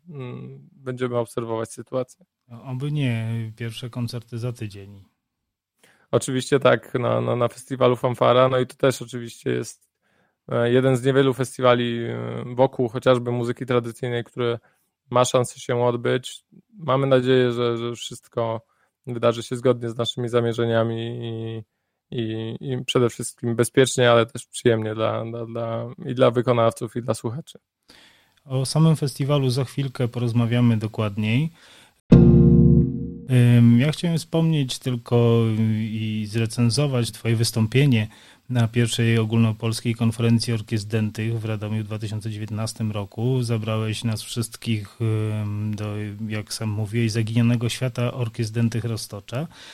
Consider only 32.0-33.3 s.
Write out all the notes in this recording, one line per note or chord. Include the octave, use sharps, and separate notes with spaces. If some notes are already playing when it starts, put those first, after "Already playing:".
D2 C3 F3 A#3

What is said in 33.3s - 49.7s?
Ja chciałem wspomnieć tylko i zrecenzować Twoje wystąpienie na pierwszej ogólnopolskiej konferencji orkiestr dętych w Radomiu w 2019 roku. Zabrałeś nas wszystkich do, jak sam mówiłeś, zaginionego świata orkiestr dętych Roztocza